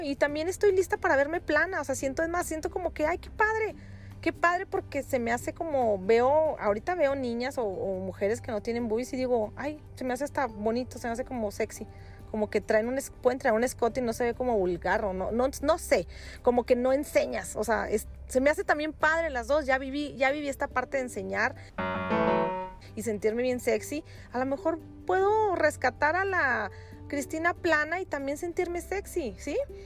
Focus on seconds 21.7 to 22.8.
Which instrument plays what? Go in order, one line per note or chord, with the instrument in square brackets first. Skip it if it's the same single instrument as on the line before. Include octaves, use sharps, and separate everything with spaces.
[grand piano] F#2
F#2
[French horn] E3 [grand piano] A3
[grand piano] F#3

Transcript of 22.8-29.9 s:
y sentirme bien sexy, a lo mejor puedo rescatar a la Cristina plana y también sentirme sexy, ¿sí?